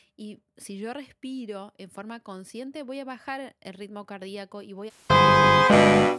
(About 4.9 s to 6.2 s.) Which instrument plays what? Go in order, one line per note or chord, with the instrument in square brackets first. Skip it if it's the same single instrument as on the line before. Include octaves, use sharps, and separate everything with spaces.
[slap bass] G1 F#2 [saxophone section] B3 G#4 C5
[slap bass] G1 G#3 [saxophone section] G2 B2